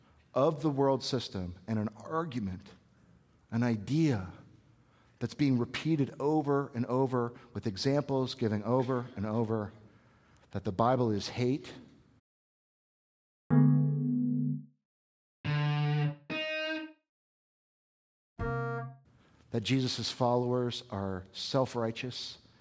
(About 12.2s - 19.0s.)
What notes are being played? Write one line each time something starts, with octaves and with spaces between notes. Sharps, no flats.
D3 G#3 A3 B3
D3
D#4
C3 A#3